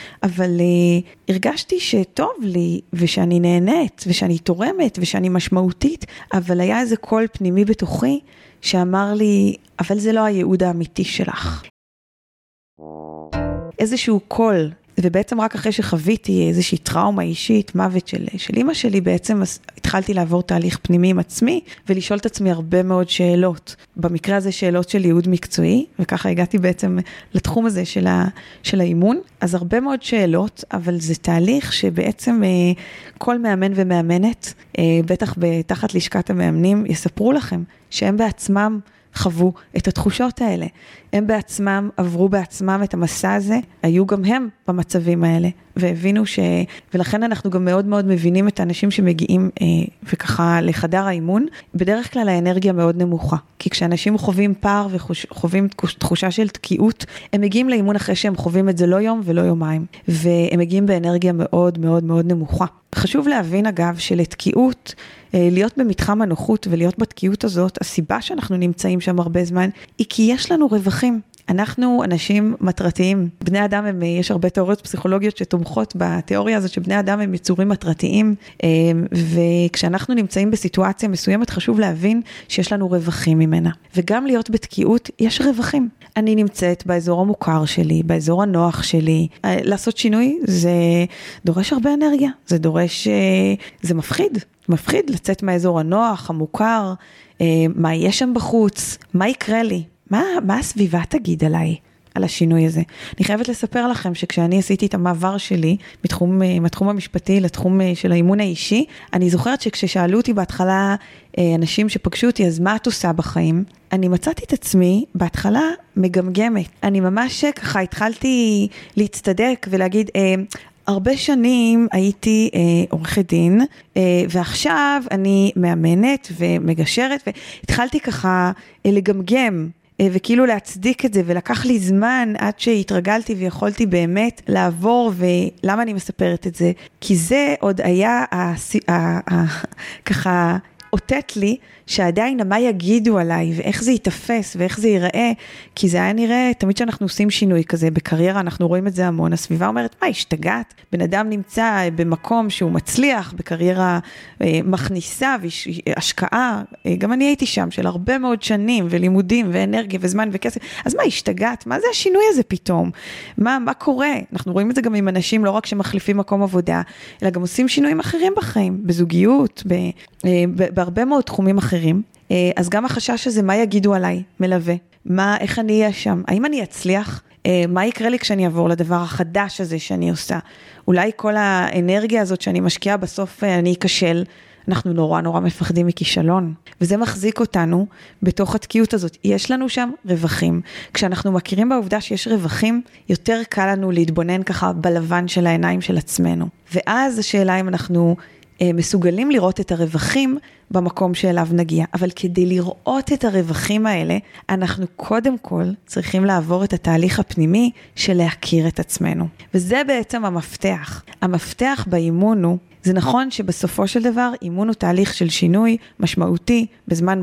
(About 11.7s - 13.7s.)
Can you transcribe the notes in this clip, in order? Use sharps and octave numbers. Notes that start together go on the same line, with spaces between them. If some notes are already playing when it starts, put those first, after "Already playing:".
D#2
E1 E3 D4 A#4 C5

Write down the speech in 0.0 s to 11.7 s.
אבל uh, הרגשתי שטוב לי, ושאני נהנית, ושאני תורמת, ושאני משמעותית, אבל היה איזה קול פנימי בתוכי שאמר לי, אבל זה לא הייעוד האמיתי שלך.